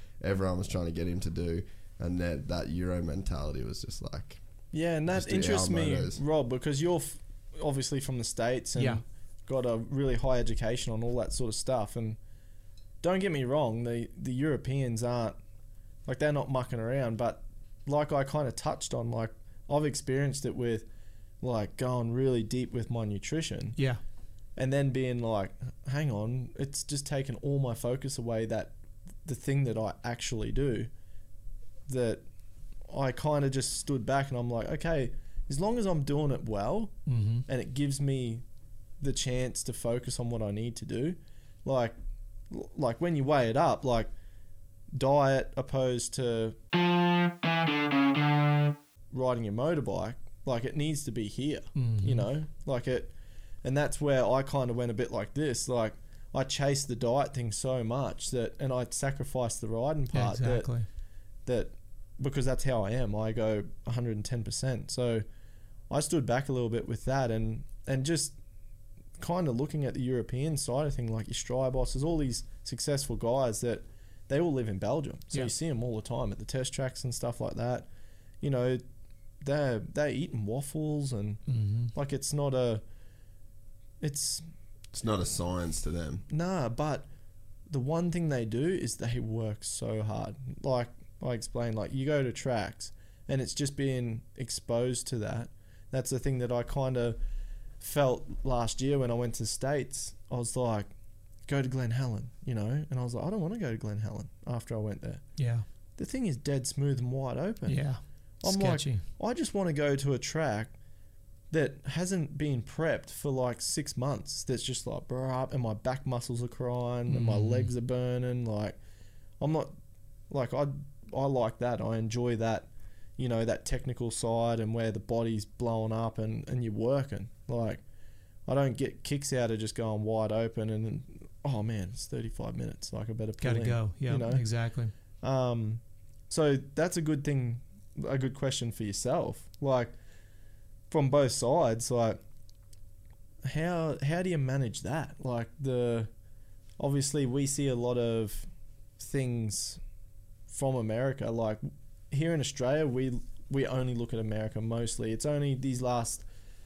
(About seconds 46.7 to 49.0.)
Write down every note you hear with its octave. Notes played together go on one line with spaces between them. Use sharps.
F3
E3
D3
C#3
D3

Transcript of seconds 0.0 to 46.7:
everyone was trying to get him to do and that that Euro mentality was just like Yeah, and that interests me, motos. Rob, because you're f- obviously from the States and Yeah. got a really high education on all that sort of stuff. And don't get me wrong, the, the Europeans aren't, like, they're not mucking around. But, like I kind of touched on, like, I've experienced it with, like, going really deep with my nutrition Yeah. and then being like, hang on, it's just taken all my focus away that the thing that I actually do, that I kind of just stood back and I'm like, okay, as long as I'm doing it well Mm-hmm. and it gives me the chance to focus on what I need to do, like, like when you weigh it up, like diet opposed to